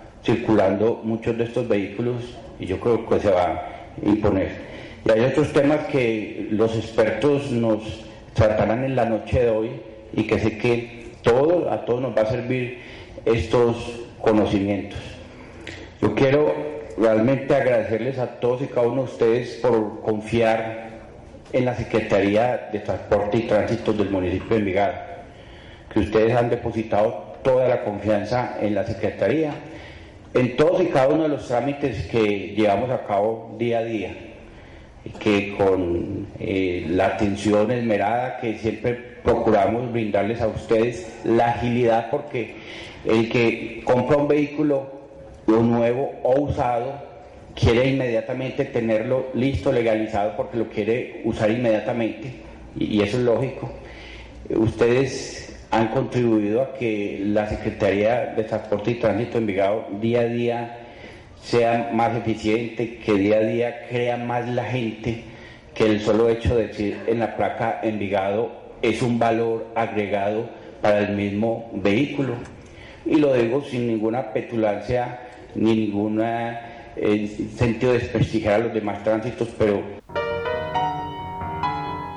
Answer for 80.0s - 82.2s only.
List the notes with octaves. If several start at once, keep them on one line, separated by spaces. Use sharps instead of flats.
F1
A#4 D5
F1
B4 D#5
D#2
D3 F#5 A#5
F1
F1
D#2
D3 G#5 B5
F1